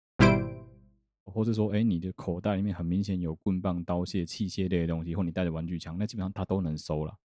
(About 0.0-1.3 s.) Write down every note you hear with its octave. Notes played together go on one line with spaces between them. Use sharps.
G#1 B2 G3 E4 C5 D7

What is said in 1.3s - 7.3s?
或是说，哎，你的口袋里面很明显有棍棒、刀械、器械类的东西，或你带着玩举枪，那基本上他都能收了。